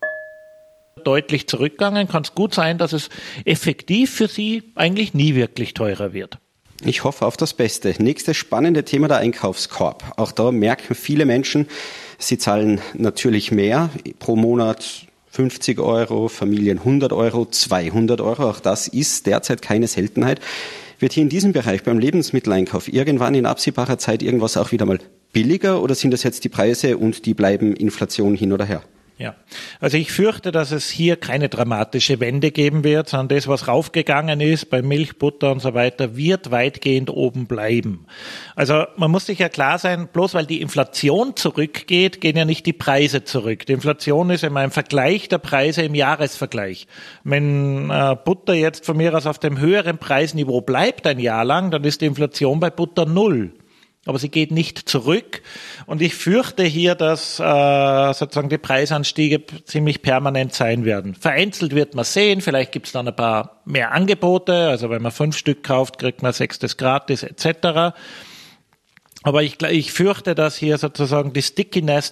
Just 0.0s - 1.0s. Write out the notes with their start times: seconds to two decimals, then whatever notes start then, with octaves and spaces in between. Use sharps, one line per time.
0.02 D#5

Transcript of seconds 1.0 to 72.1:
deutlich zurückgegangen, kann es gut sein, dass es effektiv für Sie eigentlich nie wirklich teurer wird. Ich hoffe auf das Beste. Nächstes spannende Thema der Einkaufskorb. Auch da merken viele Menschen, sie zahlen natürlich mehr pro Monat 50 Euro, Familien 100 Euro, 200 Euro. Auch das ist derzeit keine Seltenheit. Wird hier in diesem Bereich beim Lebensmitteleinkauf irgendwann in absehbarer Zeit irgendwas auch wieder mal billiger oder sind das jetzt die Preise und die bleiben Inflation hin oder her? Ja, also ich fürchte, dass es hier keine dramatische Wende geben wird, sondern das, was raufgegangen ist bei Milch, Butter und so weiter, wird weitgehend oben bleiben. Also man muss sich ja klar sein, bloß weil die Inflation zurückgeht, gehen ja nicht die Preise zurück. Die Inflation ist immer ein Vergleich der Preise im Jahresvergleich. Wenn äh, Butter jetzt von mir aus auf dem höheren Preisniveau bleibt ein Jahr lang, dann ist die Inflation bei Butter null aber sie geht nicht zurück. Und ich fürchte hier, dass äh, sozusagen die Preisanstiege ziemlich permanent sein werden. Vereinzelt wird man sehen, vielleicht gibt es dann ein paar mehr Angebote. Also wenn man fünf Stück kauft, kriegt man sechstes gratis etc. Aber ich, ich fürchte, dass hier sozusagen die Stickiness